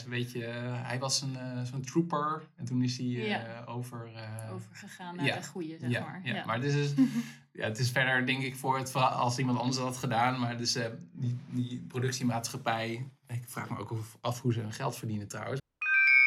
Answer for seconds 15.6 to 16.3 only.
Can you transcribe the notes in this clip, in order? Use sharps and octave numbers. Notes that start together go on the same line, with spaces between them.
D#6 G6 D#7
D7
C#7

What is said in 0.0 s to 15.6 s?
een beetje. eh, hij was een eh, zo'n trooper en toen is hij Ja. over. overgegaan naar ja. de goede, zeg ja, maar. ja, maar het is, ja, het is verder, denk ik, voor het verhaal als iemand anders dat had gedaan. Maar dus die, die productiemaatschappij. Ik vraag me ook af- af hoe ze hun geld verdienen trouwens.